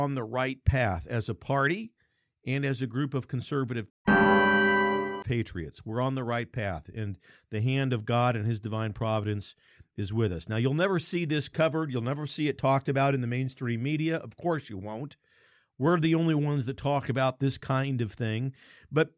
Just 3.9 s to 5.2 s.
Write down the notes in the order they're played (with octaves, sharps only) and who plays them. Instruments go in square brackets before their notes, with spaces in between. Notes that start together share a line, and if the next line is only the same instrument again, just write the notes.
[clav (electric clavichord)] G2 C#3 [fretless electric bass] G#3 C4 [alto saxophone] G4 [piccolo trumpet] B5